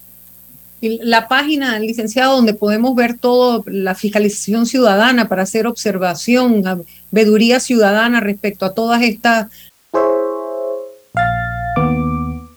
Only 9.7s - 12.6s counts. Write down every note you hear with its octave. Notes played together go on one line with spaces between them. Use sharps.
E4 G#4 C5 C#5 E5
A#1 F5 A6
D#2 B3 D6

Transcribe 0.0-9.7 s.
La página, licenciado, donde podemos ver todo, la fiscalización ciudadana para hacer observación, veduría ciudadana respecto a todas estas